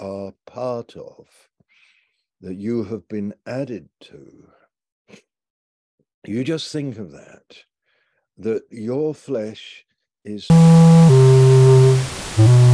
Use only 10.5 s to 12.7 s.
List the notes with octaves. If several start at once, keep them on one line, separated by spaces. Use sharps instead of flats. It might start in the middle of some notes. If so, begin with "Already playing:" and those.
Already playing: E3
C3
A2
B2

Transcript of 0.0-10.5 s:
are part of, that you have been added to. You just think of that, that your flesh is